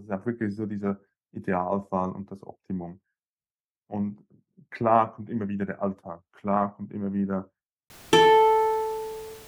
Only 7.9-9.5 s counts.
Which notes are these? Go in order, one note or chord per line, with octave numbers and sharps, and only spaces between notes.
A4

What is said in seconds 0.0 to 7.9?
ist ja wirklich so dieser Idealfall und das Optimum. Und klar kommt immer wieder der Alltag, klar kommt immer wieder